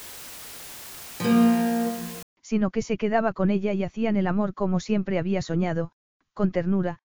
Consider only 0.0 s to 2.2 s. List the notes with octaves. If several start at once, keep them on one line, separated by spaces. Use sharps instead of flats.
F3 A#3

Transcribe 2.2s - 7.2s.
sino que se quedaba con ella y hacían el amor como siempre había soñado, con ternura,